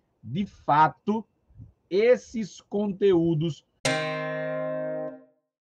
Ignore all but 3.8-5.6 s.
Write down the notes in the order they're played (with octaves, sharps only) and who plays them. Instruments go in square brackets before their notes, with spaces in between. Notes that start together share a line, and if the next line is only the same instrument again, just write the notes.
[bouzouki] D#3 C4